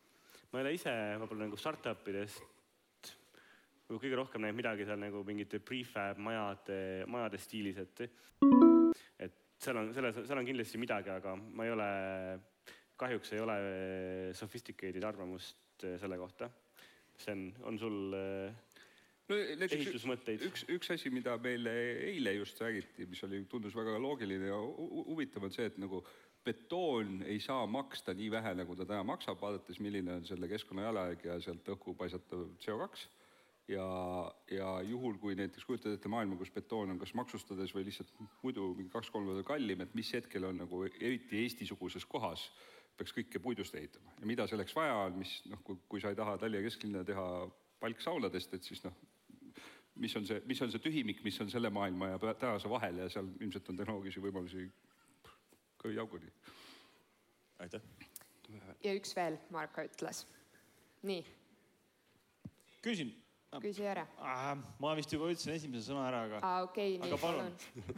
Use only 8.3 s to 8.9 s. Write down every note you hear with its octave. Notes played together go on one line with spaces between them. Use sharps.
C#4
B3
E4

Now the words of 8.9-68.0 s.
et seal on, selles, seal on kindlasti midagi, aga ma ei ole, kahjuks ei ole sophisticated arvamust selle kohta. Sten, on sul no, ehitusmõtteid? üks, üks asi, mida meile eile just räägiti, mis oli, tundus väga loogiline ja huvitav, on see, et nagu betoon ei saa maksta nii vähe, nagu ta täna maksab, vaadates, milline on selle keskkonna jalajälg ja sealt õhku paisatav CO2 ja, ja juhul, kui näiteks kujutad ette maailma, kus betoon on kas maksustades või lihtsalt muidu mingi kaks-kolm korda kallim, et mis hetkel on nagu eriti Eesti-suguses kohas peaks kõike puidust ehitama ja mida selleks vaja on, mis noh, kui, kui sa ei taha Tallinna kesklinna teha palksauladest, et siis noh, mis on see, mis on see tühimik, mis on selle maailma ja tänase vahel ja seal ilmselt on tehnoloogilisi võimalusi köiauguni. aitäh. ja üks veel, Marko ütles. nii. küsin. küsi ära äh,. ma vist juba ütlesin esimese sõna ära, aga. aa, okei okay,, nii, palun.